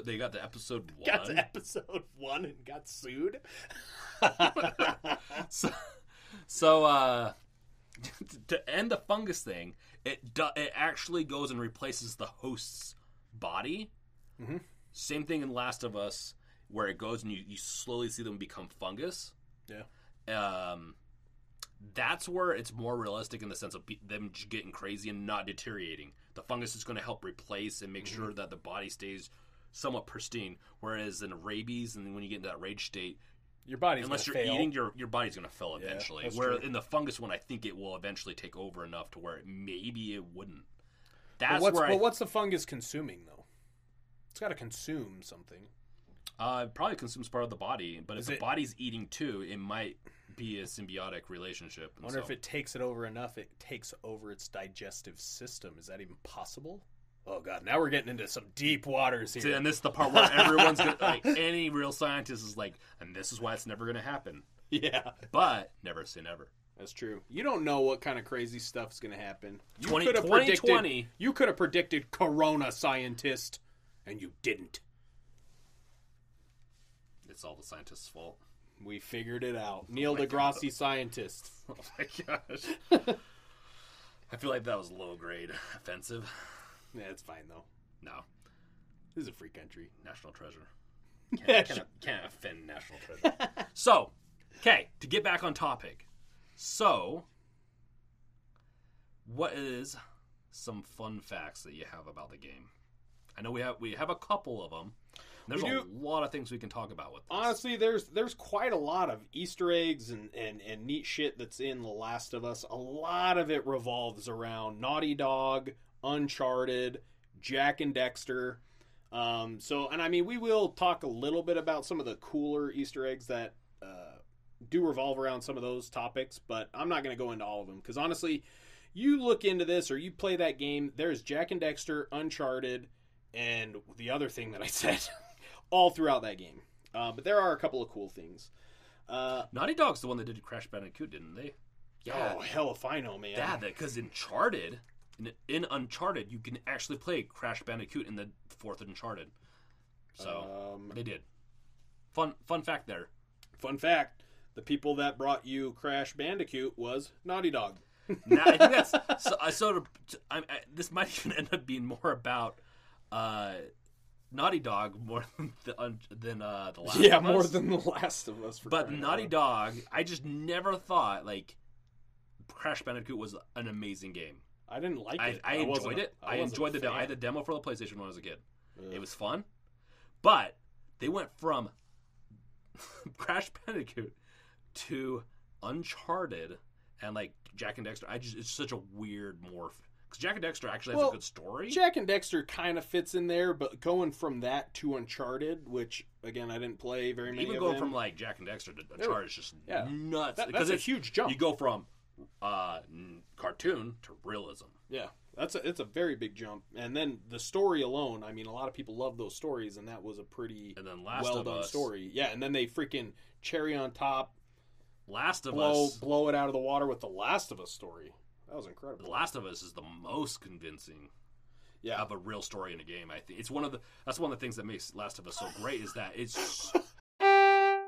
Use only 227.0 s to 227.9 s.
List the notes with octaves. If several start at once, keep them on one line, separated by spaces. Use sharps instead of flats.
G4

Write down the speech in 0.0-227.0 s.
They got the episode one. got to episode one and got sued. so, so uh, to end the fungus thing, it do, it actually goes and replaces the host's body. Mm-hmm. Same thing in Last of Us, where it goes and you, you slowly see them become fungus. Yeah. Um, that's where it's more realistic in the sense of them getting crazy and not deteriorating. The fungus is going to help replace and make Mm-hmm. sure that the body stays somewhat pristine. Whereas in rabies, and when you get into that rage state, Your body's unless you're fail. eating, your your body's going to fail eventually. that's Where true. in the fungus one, I think it will eventually take over enough to where maybe it wouldn't. But That's what's, where but I what's the fungus consuming though? It's got to consume something. uh, it probably consumes part of the body. But if Is the body's eating too, it might be a symbiotic relationship. I wonder so- if it takes it over enough, it takes over its digestive system. Is that even possible? Oh god, now we're getting into some deep waters See, here. and this is the part where everyone's gonna, like any real scientist is like, and this is why it's never going to happen. yeah, But never say never. that's true. You don't know what kind of crazy stuff is going to happen. You 20 could have 2020. predicted. You could have predicted Corona, scientist, and you didn't. It's all the scientists' fault. We figured it out. Oh Neil deGrasse, scientist. Oh my gosh. I feel like that was low grade offensive. Yeah, it's fine though. No, This is a free country. national treasure. Can't, can't, can't offend national treasure. so, okay, to get back on topic. So, what is some fun facts that you have about the game? I know we have we have a couple of them. There's We a lot of things we can talk about with this. Honestly, there's there's quite a lot of Easter eggs and, and, and neat shit that's in The Last of Us. A lot of it revolves around Naughty Dog, Uncharted, Jak and Daxter. Um, so, and I mean, we will talk a little bit about some of the cooler Easter eggs that uh, do revolve around some of those topics, but I'm not going to go into all of them because honestly, you look into this or you play that game, there's Jak and Daxter, Uncharted, and the other thing that I said all throughout that game. Uh, but there are a couple of cool things. Uh, Naughty Dog's the one that did Crash Bandicoot, didn't they? Yeah. Oh, hell if I know, man. Yeah, because Uncharted, in, in Uncharted, you can actually play Crash Bandicoot in the fourth Uncharted. So Um, they did. Fun fun fact there. fun fact the people that brought you Crash Bandicoot was Naughty Dog. Now, I think that's so. I sort of. I, I, this might even end up being more about uh, Naughty Dog more than the, un- than uh, the last. yeah, more Us. than The Last of Us. But out Naughty. Dog, I just never thought like Crash Bandicoot was an amazing game. I didn't like I, it. I wasn't enjoyed it. I, wasn't enjoyed the demo. I had the demo for the PlayStation when I was a kid. Ugh. It was fun, but they went from Crash Bandicoot to Uncharted and like Jak and Daxter. I just it's such a weird morph because Jak and Daxter actually has Well, a good story. Jak and Daxter kind of fits in there, but going from that to Uncharted, which again I didn't play very many. Even of going them. from like Jak and Daxter to Uncharted is just yeah. nuts That- because that's a huge jump. You go from uh, cartoon to realism. Yeah, that's a it's a very big jump. And then the story alone, I mean, a lot of people love those stories, and that was a pretty And then Last well of done Us, story. Yeah, and then they freaking cherry on top, Last of blow Us, blow it out of the water with the Last of Us story. That was incredible. The. Last of Us is the most convincing Yeah, of a real story in a game. I think it's one of the that's one of the things that makes Last of Us so great is that it's